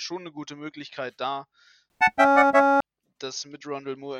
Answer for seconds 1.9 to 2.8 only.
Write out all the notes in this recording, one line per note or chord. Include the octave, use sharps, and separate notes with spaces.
F#5 A5
C#4 E5 G5
D5 F#5
C#4 C#5 E5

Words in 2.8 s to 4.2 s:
dass mit Rondell Moore